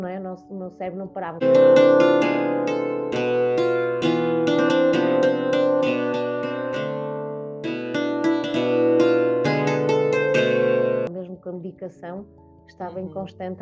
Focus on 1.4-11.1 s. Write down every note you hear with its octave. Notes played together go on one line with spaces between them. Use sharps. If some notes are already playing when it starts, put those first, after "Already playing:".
Already playing: C3 E3 A3 C4
D4
D4
F4
C3 G#3 B3 G#4
A4
B2 B3
F4
E3 B3 F4
D4
C4
D4
C3 F3 B3 C4
C4
D4
B2 B3 D4
D4
C4
D3 A3 D4
B2 B3 E4
D4
E4
D4
B2 B3 E4
F4
D3 G#3 B3 G#4
A4
A4
C5
B2 A3 C5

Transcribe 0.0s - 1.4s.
não é? O, nosso, o meu cérebro não parava,